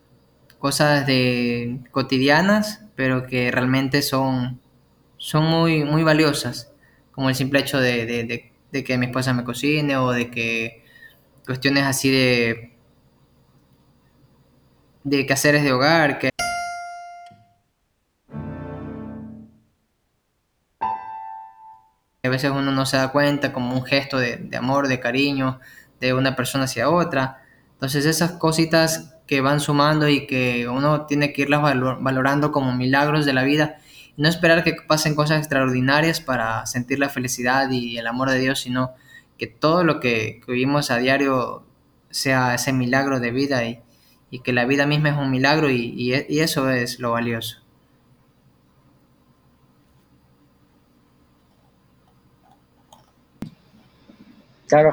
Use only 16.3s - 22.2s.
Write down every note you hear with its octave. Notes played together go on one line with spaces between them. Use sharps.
F5
A#1 F2 A#2 D3 D#3 A3
G5 A5 B5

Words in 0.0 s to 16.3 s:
cosas de cotidianas, pero que realmente son, son muy, muy valiosas, como el simple hecho de, de, que mi esposa me cocine o de que cuestiones así de de quehaceres de hogar, que